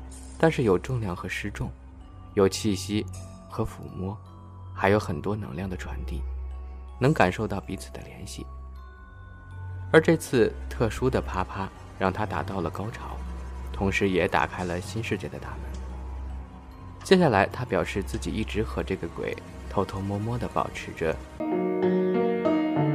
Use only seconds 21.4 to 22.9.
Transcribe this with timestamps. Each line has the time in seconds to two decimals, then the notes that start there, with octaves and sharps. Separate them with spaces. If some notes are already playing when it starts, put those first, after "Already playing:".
Already playing: A#3 D#4
21.52 F#3
21.83 F#3
22.14 A#3
22.45 D#4
22.76 D3